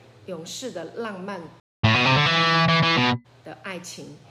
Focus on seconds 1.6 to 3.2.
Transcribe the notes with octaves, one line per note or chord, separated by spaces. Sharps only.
A2
B2
C3
D3
E3
E3
E3
B2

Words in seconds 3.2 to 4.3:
的爱情。